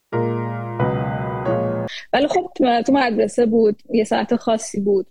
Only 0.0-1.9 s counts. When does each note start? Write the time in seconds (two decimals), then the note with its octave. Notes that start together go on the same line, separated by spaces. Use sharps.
0.12 A#2 G#3 A#4
0.79 C#2 B2 F#3 B4
1.45 A#2 F3 G#3 C#5